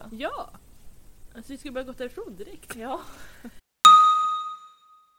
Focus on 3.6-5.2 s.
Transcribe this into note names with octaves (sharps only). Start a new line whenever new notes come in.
D#6